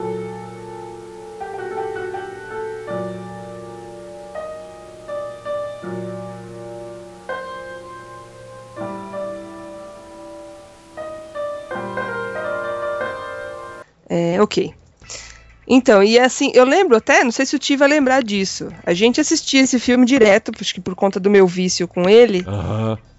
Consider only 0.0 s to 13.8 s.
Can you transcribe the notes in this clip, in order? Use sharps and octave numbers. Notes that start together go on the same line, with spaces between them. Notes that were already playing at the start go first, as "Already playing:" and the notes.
Already playing: A#2 F#3 A4
G4
G4
F#4
A4
G4
F#4
G4
A4
A#2 F#3 D5
D#5
D5
D5
A#2 F#3
C5
A2 G3 D5
D5
D#5
D5
A#2 G3 C5
C5
A#4
D#5
D5
D5
D5
C5